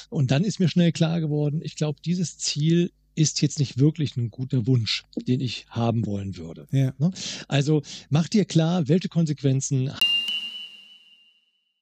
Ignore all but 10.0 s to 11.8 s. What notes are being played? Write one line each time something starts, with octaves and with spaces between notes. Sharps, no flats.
F7
F#7